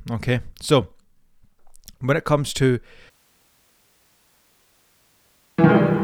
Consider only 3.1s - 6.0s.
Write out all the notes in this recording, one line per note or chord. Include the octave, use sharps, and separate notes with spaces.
E3
D#3
G#3
G3